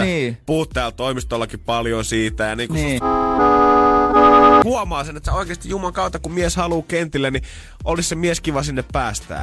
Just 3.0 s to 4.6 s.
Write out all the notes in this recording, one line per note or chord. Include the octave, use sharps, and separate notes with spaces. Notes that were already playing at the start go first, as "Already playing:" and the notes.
Already playing: C4 E4 G#4
B3 D4 G#4
B3 D4 G#4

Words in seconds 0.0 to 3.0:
Niin. Puhut täällä toimistollakin paljon siitä ja niin kuin Niin.